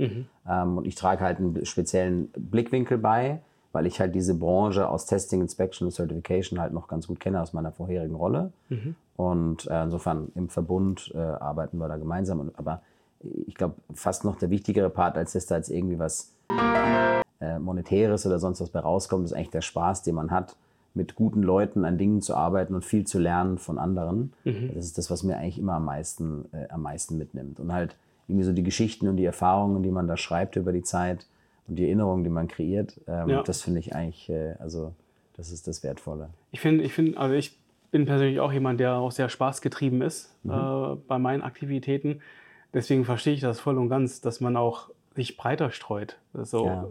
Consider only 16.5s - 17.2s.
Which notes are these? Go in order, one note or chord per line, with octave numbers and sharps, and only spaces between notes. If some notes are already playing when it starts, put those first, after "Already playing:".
Already playing: A#2 G3 A#5
A#3 D6
E5
A#2
C5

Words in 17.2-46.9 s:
äh, Monetäres oder sonst was bei rauskommt, ist eigentlich der Spaß, den man hat mit guten Leuten an Dingen zu arbeiten und viel zu lernen von anderen. Mhm. Das ist das, was mir eigentlich immer am meisten, äh, am meisten mitnimmt. Und halt irgendwie so die Geschichten und die Erfahrungen, die man da schreibt über die Zeit und die Erinnerungen, die man kreiert, ähm, ja. das finde ich eigentlich, äh, also das ist das Wertvolle. Ich finde, ich finde, also ich bin persönlich auch jemand, der auch sehr spaßgetrieben ist mhm. äh, bei meinen Aktivitäten. Deswegen verstehe ich das voll und ganz, dass man auch sich breiter streut so, ja.